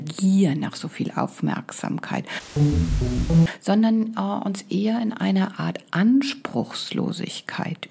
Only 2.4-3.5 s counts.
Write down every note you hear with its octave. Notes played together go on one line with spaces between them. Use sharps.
D3
E2
G1
B2
A#1
E3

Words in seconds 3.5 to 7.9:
sondern äh, uns eher in einer Art Anspruchslosigkeit